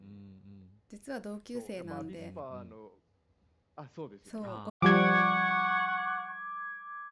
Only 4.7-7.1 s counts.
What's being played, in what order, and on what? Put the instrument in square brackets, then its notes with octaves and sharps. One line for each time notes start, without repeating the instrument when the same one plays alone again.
[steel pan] F3 G3 [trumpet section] F#5 C#6 [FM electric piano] D6 G#6